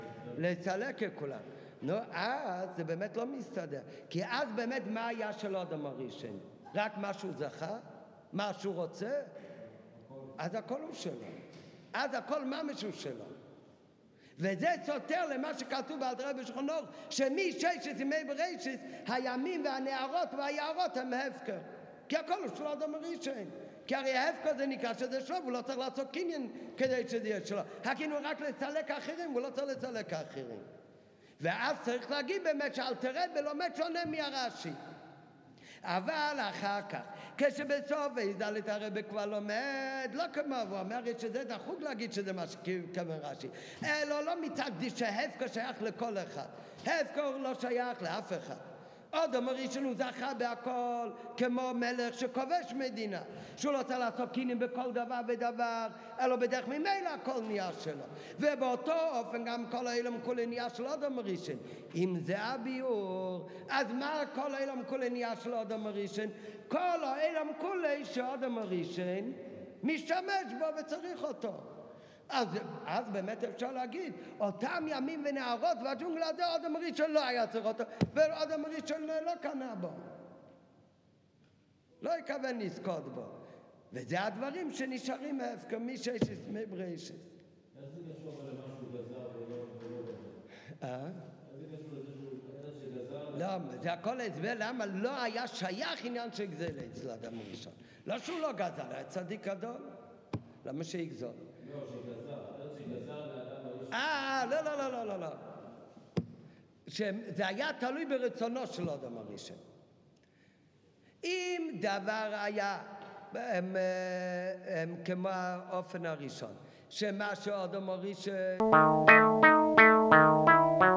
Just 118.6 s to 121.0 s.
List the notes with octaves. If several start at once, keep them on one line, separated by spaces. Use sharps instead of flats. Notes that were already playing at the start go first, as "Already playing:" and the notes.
Already playing: A3
D#3
A3 D#5
D#4
A3
D#3
E4
F#3